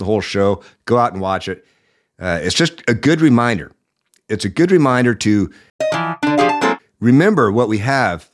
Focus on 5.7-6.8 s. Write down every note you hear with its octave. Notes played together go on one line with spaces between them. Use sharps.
D#5
E3 F3
D3 D4
F3 G4 G#4 F5
A5
F#3 G#3 A#3 C4 E4 A4